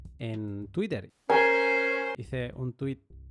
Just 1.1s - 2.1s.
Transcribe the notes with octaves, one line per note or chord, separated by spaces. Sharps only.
C#4 A#4 C5 G#5 C6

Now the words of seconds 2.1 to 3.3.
Hice un tweet